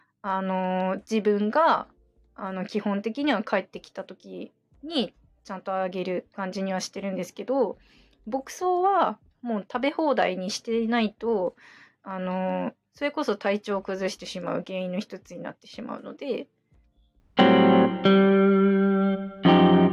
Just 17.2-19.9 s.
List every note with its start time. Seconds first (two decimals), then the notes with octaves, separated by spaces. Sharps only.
17.39 A2 F#3 G3 C4
18.05 G3
19.45 F#2 F3 D#4 G4